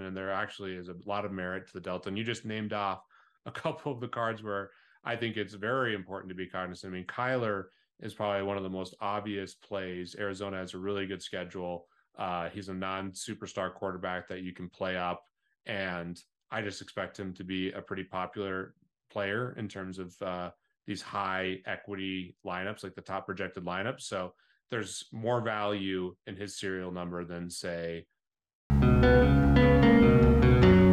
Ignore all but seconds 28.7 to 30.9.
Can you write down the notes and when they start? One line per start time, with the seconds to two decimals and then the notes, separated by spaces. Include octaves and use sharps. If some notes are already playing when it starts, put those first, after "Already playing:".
Already playing: C#2
28.82 B2
29.02 C#2 B3
29.22 C#3
29.43 C#2
29.56 B3
29.62 C#3
29.82 C#2 A#3
30.02 B2
30.23 C#2
30.42 B2
30.62 F#2 F#3